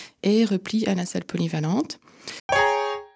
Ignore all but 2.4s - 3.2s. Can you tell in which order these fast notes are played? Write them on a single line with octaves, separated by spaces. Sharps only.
G5 C#5 G#4 A#5